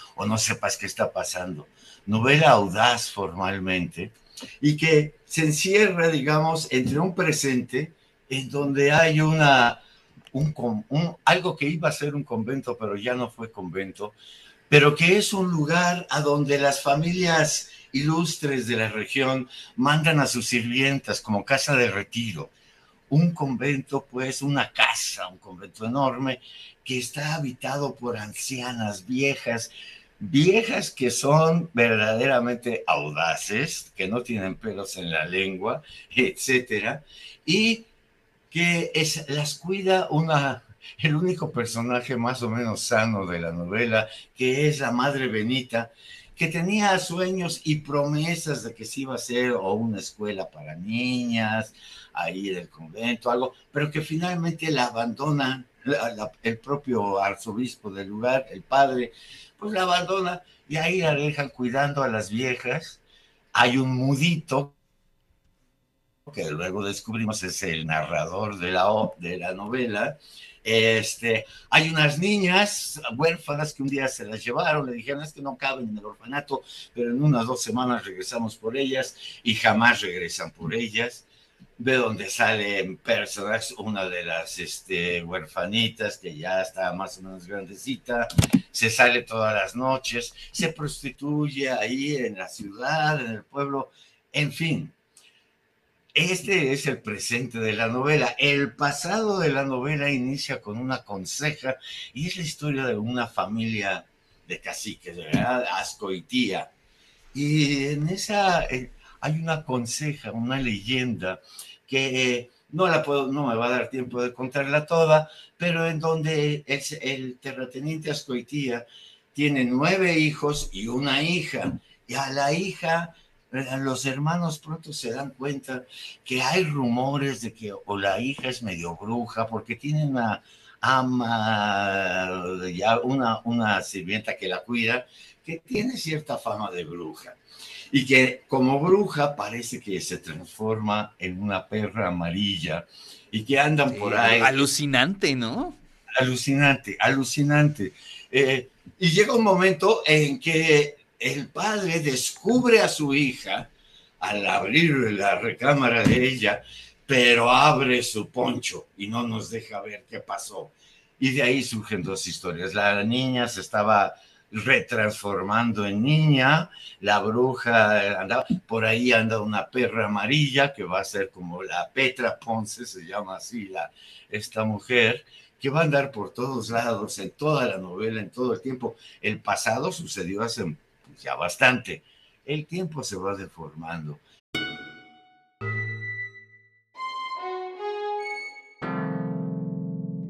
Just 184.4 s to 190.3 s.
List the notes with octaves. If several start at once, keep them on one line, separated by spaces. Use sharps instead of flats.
F#5
A2 G4 A#4 B6
C6
F#4
G#4
C#7
C3 D#3 F3 G3 A3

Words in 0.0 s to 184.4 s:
o no sepas qué está pasando. Novela audaz formalmente y que se encierra, digamos, entre un presente en donde hay una, un, algo que iba a ser un convento, pero ya no fue convento, pero que es un lugar a donde las familias ilustres de la región mandan a sus sirvientas como casa de retiro. Un convento, pues, una casa, un convento enorme, que está habitado por ancianas viejas, viejas que son verdaderamente audaces, que no tienen pelos en la lengua, etcétera, y que es, las cuida una, el único personaje más o menos sano de la novela, que es la madre Benita, que tenía sueños y promesas de que se iba a hacer o una escuela para niñas, ahí del convento, algo, pero que finalmente la abandona el propio arzobispo del lugar, el padre, pues la abandona y ahí la dejan cuidando a las viejas. Hay un mudito que luego descubrimos es el narrador de la, de la novela, este, hay unas niñas huérfanas que un día se las llevaron, le dijeron es que no caben en el orfanato, pero en unas dos semanas regresamos por ellas y jamás regresan por ellas. Ve donde salen personas, una de las este, huerfanitas que ya está más o menos grandecita, se sale todas las noches, se prostituye ahí en la ciudad, en el pueblo, en fin, este es el presente de la novela. El pasado de la novela inicia con una conseja y es la historia de una familia de caciques, ¿verdad? Ascoitía. Y en esa eh, hay una conseja, una leyenda que no la puedo, no me va a dar tiempo de contarla toda, pero en donde el, el terrateniente Ascoitía tiene nueve hijos y una hija. Y a la hija los hermanos pronto se dan cuenta que hay rumores de que o la hija es medio bruja porque tiene una ama, ya una, una sirvienta que la cuida, que tiene cierta fama de bruja y que como bruja parece que se transforma en una perra amarilla y que andan por ahí. Alucinante, ¿no? Alucinante, alucinante. Eh, y llega un momento en que el padre descubre a su hija al abrir la recámara de ella, pero abre su poncho y no nos deja ver qué pasó. Y de ahí surgen dos historias. La niña se estaba retransformando en niña, la bruja andaba, por ahí anda una perra amarilla que va a ser como la Petra Ponce, se llama así la, esta mujer, que va a andar por todos lados, en toda la novela, en todo el tiempo. El pasado sucedió hace ya bastante. El tiempo se va deformando.